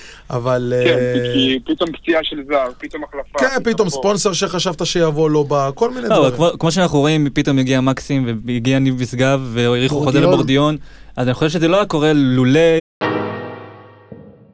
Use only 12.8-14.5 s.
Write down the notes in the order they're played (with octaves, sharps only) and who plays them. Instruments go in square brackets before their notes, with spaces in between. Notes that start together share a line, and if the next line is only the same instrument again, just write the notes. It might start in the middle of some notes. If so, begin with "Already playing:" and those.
[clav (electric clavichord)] G#2 B2 E3 G4 A#4 A#5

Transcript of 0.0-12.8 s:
אבל... כן, אה, כי פתאום פציעה של זר, פתאום החלפה. כן, פתאום. ספונסר שחשבת שיבוא לא בא, כל מיני לא, דברים. כמו- כמו שאנחנו רואים, פתאום הגיע מקסים והגיע ניב משגב והאריכו חוזה בורדיון. לבורדיון, אז אני חושב שזה לא היה קורה לולא